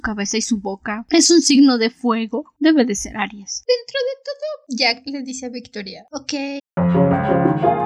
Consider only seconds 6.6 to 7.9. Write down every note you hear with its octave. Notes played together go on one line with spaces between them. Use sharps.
F2
C#3 F#3
C#2
C#3 F3
D#3
A#3 F4 G#4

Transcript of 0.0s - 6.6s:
cabeza y su boca. Es un signo de fuego, debe de ser Aries. Dentro de todo, Jack le dice a Victoria, ok,